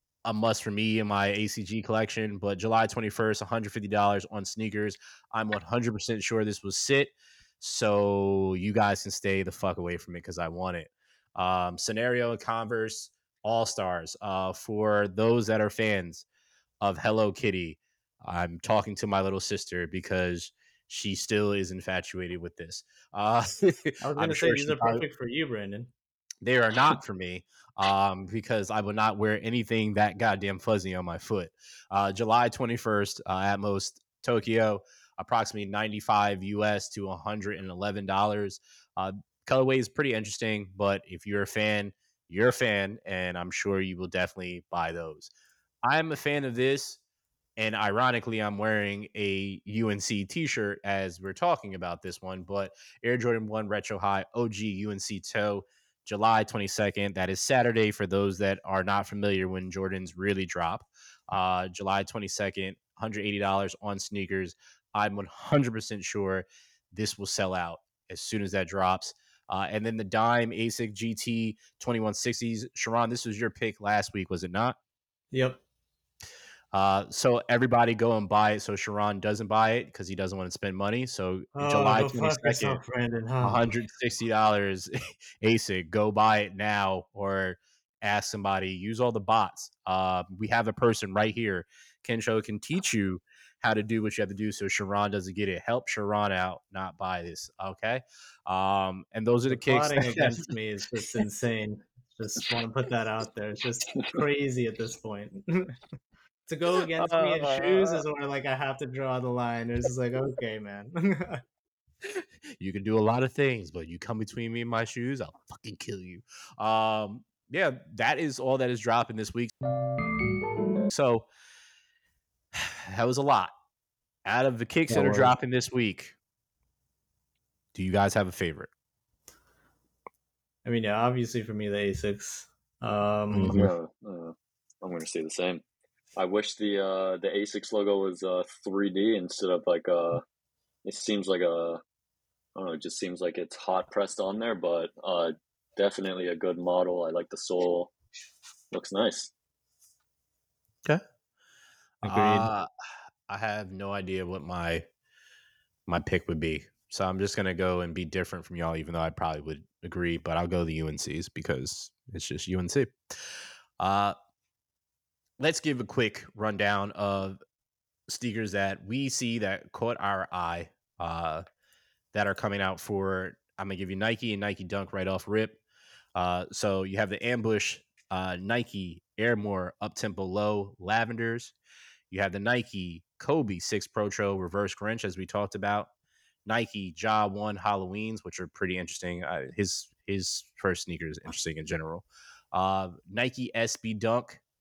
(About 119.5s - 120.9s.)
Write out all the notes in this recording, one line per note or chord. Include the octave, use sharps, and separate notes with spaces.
C3 D5 F5
C2 E3 A3 D6 D#6 C7
A2 G3 F#4 C#7
G#4 A#4 A5
F3 G3 A3 E4 F#4 A4
G3 G#3 C5 C#5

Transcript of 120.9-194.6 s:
So that was a lot. Out of the kicks that, that are dropping this week, do you guys have a favorite? I mean, yeah, obviously for me, the Asics. Um, mm-hmm. yeah, uh, I'm going to say the same. I wish the uh, the Asics logo was uh, 3D instead of like a. Uh, it seems like a. I don't know. It just seems like it's hot pressed on there, but uh, definitely a good model. I like the sole. Looks nice. Okay. Agreed. Uh, I have no idea what my my pick would be, so I'm just gonna go and be different from y'all. Even though I probably would agree, but I'll go the UNC's because it's just UNC. Uh, let's give a quick rundown of sneakers that we see that caught our eye uh, that are coming out for. I'm gonna give you Nike and Nike Dunk right off rip. Uh, so you have the ambush uh, Nike Air More Uptempo low lavenders. You have the Nike Kobe Six Protro reverse Grinch as we talked about. Nike Ja One Halloweens, which are pretty interesting. Uh, his his first sneaker is interesting in general. Uh, Nike SB Dunk